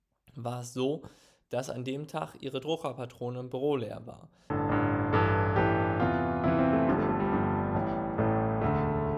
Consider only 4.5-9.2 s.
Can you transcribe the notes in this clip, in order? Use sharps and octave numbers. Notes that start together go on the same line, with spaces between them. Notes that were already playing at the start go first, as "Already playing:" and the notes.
Already playing: A1 G2 D3 A4
A1 G2 D3
A1 G2 E3 A4
A1 G2 E3 G4
E2 C3 E3 F4
E2 C3 E3 E4
C4
A3
G1 G2 D3 F3 G3
A3
A3
G3
G1 G2 D3 F3
A1 A2 E3
A1 A2 E3 A3
E1 D2 D3 A3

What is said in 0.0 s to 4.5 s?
War es so, dass an dem Tag ihre Druckerpatrone im Büro leer war.